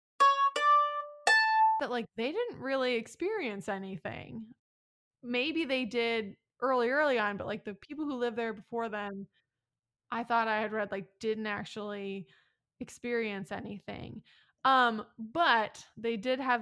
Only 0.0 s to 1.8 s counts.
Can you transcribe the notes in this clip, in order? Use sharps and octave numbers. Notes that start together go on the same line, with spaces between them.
C#5
D5
A5